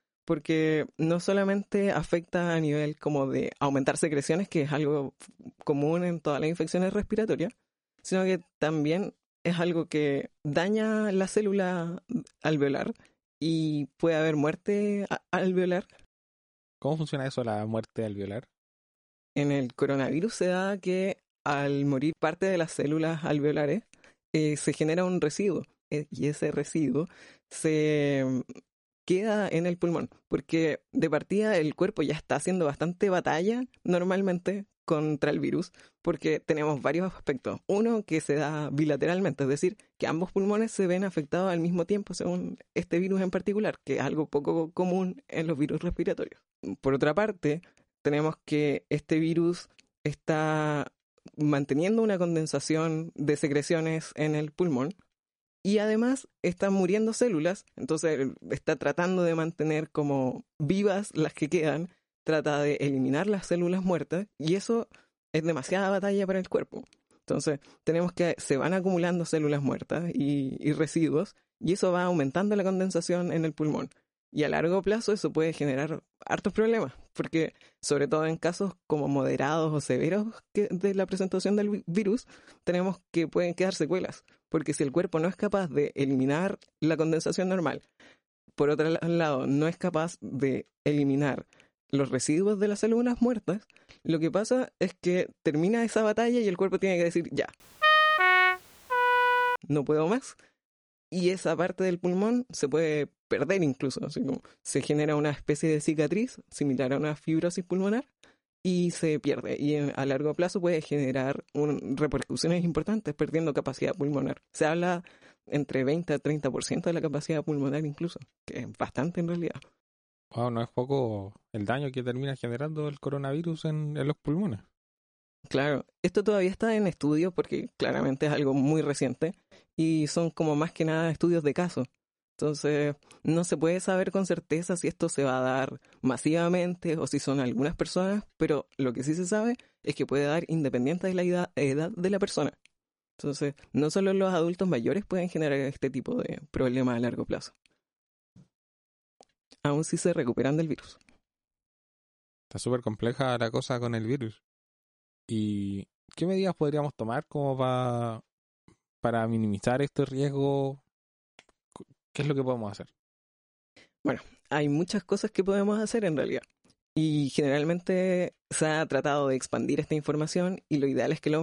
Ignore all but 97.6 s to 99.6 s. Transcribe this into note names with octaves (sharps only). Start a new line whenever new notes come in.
D#5
F#4
B4